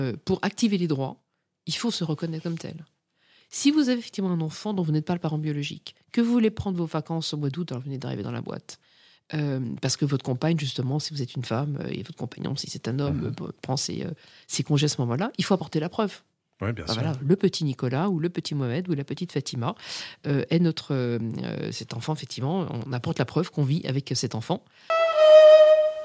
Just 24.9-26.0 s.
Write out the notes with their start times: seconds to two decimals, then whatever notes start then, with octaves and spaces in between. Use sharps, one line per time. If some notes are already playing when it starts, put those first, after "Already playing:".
Already playing: E5
25.15 D#5